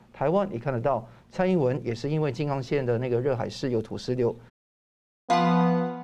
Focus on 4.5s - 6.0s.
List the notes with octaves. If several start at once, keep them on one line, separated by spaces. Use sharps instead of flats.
F3 B3 B4 F5 F#5